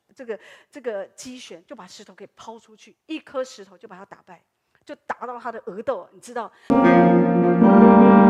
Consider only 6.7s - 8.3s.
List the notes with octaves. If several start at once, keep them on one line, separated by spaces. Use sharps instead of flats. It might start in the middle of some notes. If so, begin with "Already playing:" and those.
Already playing: A#3 C4 C#4
F3
F3
F3
F3
G3 A#3
A#3
A#3